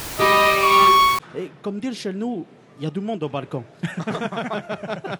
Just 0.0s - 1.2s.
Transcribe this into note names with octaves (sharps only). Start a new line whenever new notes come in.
G4 D#5 B5
C#6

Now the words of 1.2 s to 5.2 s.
Et comme dire chez nous, il y a du monde au Balkan.